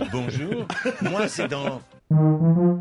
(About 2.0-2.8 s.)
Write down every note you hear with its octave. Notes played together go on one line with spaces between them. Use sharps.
D#3
E3
F3